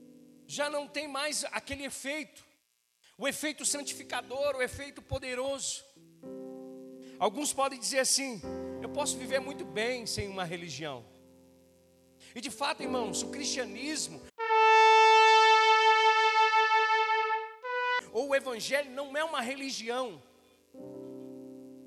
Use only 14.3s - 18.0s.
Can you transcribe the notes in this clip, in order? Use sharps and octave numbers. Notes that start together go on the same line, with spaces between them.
A4
B4